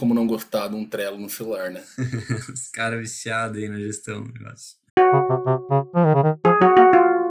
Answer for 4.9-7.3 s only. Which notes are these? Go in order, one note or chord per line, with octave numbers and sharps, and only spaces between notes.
F#4
C#3
C3
C3
C#3
F3
D#3
C#3
D#3
F3 G#4
F#3 F#4
A#3 F#4
F4